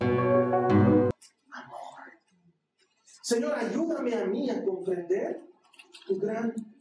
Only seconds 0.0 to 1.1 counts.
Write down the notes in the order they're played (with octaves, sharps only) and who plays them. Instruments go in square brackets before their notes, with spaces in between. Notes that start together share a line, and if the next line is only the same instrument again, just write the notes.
[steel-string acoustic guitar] B2 [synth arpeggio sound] B3
[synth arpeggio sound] C#5
F#4
F#4
[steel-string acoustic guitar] G#2 [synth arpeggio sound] B2
[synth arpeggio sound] B3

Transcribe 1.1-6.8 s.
amor. Señor, ayúdame a mí a comprender tu gran